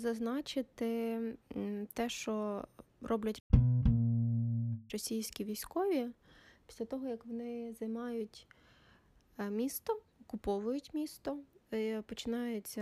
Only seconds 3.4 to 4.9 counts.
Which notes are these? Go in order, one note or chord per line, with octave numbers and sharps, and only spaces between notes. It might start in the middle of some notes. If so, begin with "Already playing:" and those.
B2
A#2